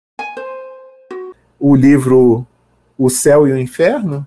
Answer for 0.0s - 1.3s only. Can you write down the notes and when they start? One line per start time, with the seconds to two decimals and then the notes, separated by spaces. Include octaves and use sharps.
0.19 G#5
0.37 C5
1.11 F#4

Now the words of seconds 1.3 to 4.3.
o livro O Céu e o Inferno,